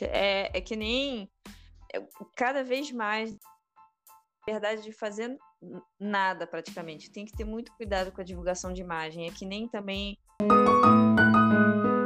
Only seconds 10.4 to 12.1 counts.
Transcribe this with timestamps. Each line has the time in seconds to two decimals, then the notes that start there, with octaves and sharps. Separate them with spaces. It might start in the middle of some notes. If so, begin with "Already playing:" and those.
Already playing: G#3
10.50 B3 D#6
10.66 C#6
10.83 A2 D#6
11.17 A2 F#6
11.34 D#6
11.51 G#3
11.84 B3